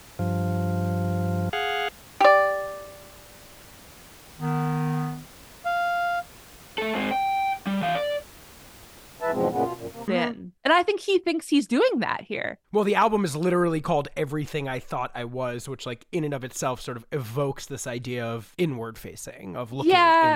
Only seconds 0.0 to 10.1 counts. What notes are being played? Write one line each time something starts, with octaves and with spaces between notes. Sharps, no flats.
G2 F3
G#4 F5 F#5
G4 D5
D#3 B3
F5
A3 A4
G#2 C4
G5
G3
E3 F5
D5
G#2 E3 B4 E5 A5
E2 G#2 B2 F3 G#3 C4
F#2 A#2 C#3 G#3 B3
B2 F4
F#2 A#2
C3 A#3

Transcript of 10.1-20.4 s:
Mm-hmm. And I think he thinks he's doing that here. Well, the album is literally called Everything I Thought I Was, which, like, in and of itself sort of evokes this idea of inward facing, of looking Yeah.